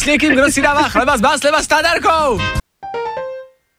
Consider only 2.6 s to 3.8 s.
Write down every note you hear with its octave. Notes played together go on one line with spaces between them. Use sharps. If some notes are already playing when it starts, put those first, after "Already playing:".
G5
A#4
A5
C5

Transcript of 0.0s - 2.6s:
s někým, kdo si dává chleba s máslem a s tatarkou.